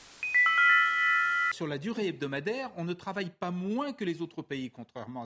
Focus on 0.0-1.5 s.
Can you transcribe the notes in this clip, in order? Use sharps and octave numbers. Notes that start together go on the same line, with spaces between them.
D#7
B6
E6
F6
A6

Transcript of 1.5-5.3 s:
sur la durée hebdomadaire, on ne travaille pas moins que les autres pays, contrairement à